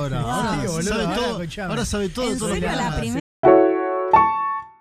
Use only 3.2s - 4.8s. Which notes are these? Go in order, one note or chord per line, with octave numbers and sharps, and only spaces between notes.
E4 F#4 A4 C#5
A5 C#6